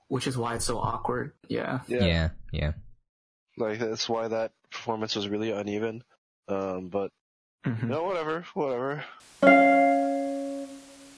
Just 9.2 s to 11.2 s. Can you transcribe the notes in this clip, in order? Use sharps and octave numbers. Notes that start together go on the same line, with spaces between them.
C#4 F5